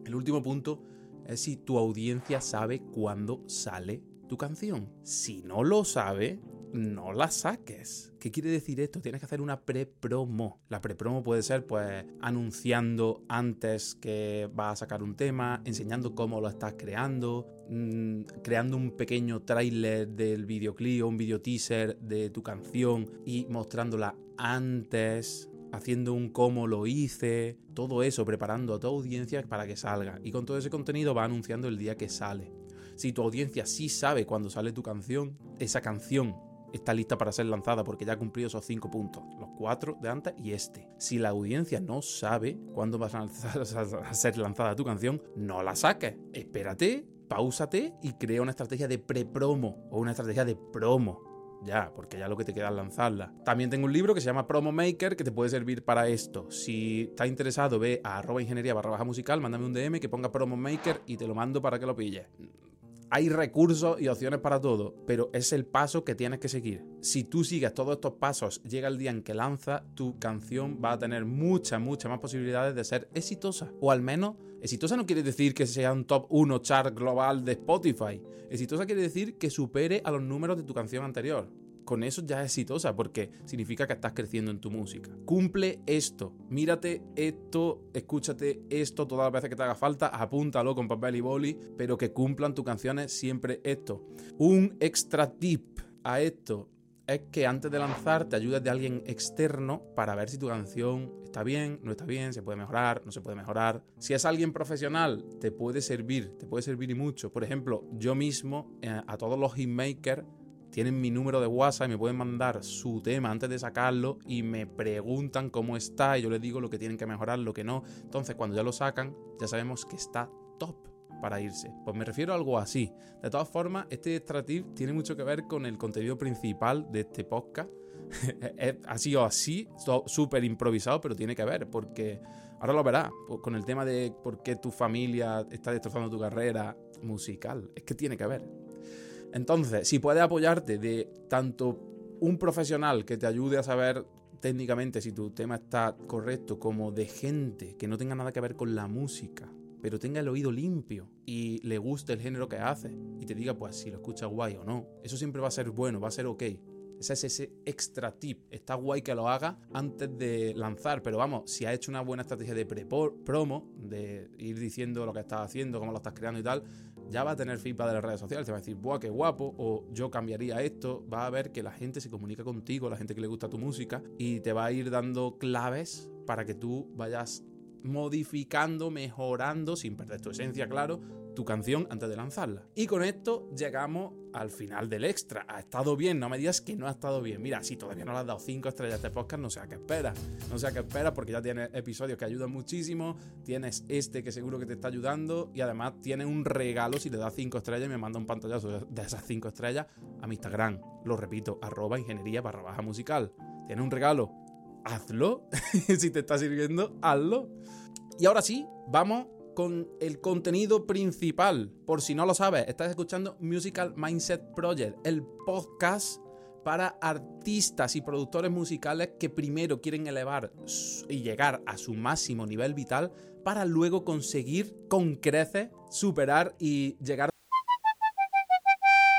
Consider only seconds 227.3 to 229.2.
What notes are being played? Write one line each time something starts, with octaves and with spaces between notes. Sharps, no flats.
C6
B5
A5
A5
G5
G5
F#5
G5
G5